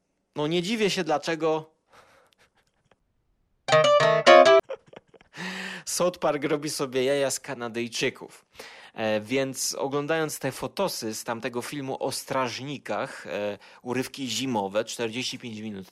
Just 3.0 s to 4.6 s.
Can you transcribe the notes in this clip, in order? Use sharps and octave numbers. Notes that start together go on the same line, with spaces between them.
D#3 G5
D5
D#3 A3
C4 F4 C#5 D#5
E4 G4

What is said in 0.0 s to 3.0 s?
no nie dziwię się dlaczego